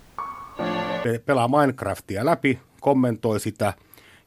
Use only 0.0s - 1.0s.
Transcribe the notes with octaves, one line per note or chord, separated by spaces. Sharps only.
C#6
A2 F3 D4 C#5 D5